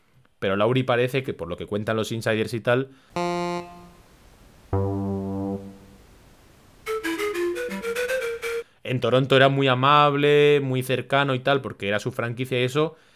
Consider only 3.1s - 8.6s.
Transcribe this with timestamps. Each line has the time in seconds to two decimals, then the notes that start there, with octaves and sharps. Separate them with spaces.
3.16 F3
4.73 G2
6.87 A4
7.04 E4
7.18 G#4
7.34 F4
7.55 B4
7.70 G3
7.82 A#4
7.96 B4
8.09 C5
8.21 A#4
8.42 A#4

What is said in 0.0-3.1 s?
Pero Lauri parece que, por lo que cuentan los insiders y tal,